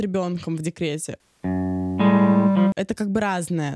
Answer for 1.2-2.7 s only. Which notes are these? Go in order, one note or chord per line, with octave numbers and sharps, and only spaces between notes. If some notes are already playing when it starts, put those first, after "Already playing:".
F#2
A2 G3 G#3
F3 G3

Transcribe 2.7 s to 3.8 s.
Это как бы разное.